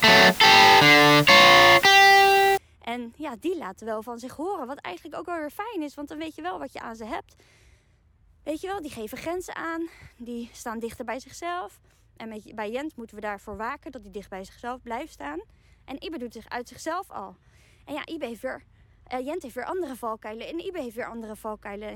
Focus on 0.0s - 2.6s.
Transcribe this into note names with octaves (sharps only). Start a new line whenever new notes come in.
F#3 A3
G4 A4
D3
F4 C#5
G4